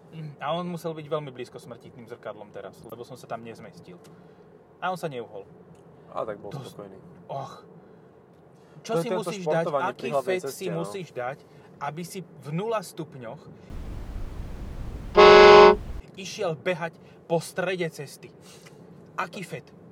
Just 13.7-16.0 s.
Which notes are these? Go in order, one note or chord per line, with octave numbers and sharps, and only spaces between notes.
F#3 G#3